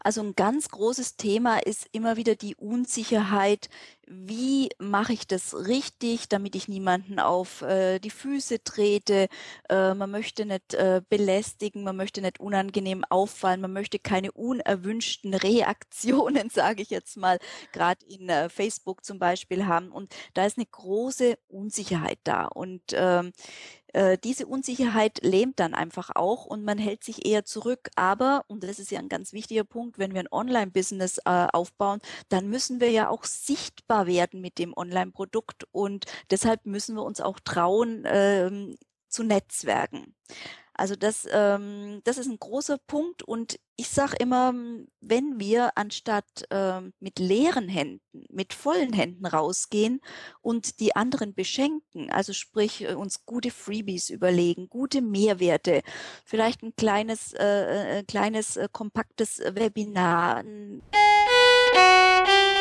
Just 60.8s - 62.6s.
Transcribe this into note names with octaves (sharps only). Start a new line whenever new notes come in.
G#4
B4
F#4
G4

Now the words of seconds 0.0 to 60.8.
Also ein ganz großes Thema ist immer wieder die Unsicherheit, wie mache ich das richtig, damit ich niemanden auf äh, die Füße trete. Äh, man möchte nicht äh, belästigen, man möchte nicht unangenehm auffallen, man möchte keine unerwünschten Reaktionen, sage ich jetzt mal, gerade in äh, Facebook zum Beispiel haben. Und da ist eine große Unsicherheit da. Und ähm, äh, diese Unsicherheit lähmt dann einfach auch und man hält sich eher zurück. Aber, und das ist ja ein ganz wichtiger Punkt, wenn wir ein Online-Business äh, aufbauen, dann müssen wir ja auch sichtbar werden mit dem Online-Produkt und deshalb müssen wir uns auch trauen, ähm, zu Netzwerken. Also das, ähm, das ist ein großer Punkt und ich sage immer, wenn wir anstatt ähm, mit leeren Händen, mit vollen Händen rausgehen und die anderen beschenken, also sprich äh, uns gute Freebies überlegen, gute Mehrwerte, vielleicht ein kleines, äh, äh kleines äh, kompaktes Webinar,